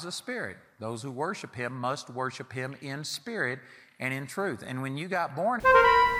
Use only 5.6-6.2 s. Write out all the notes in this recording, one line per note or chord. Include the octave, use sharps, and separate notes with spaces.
C5
A#4
B5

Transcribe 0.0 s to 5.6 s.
a spirit. Those who worship Him must worship Him in spirit and in truth. And when you got born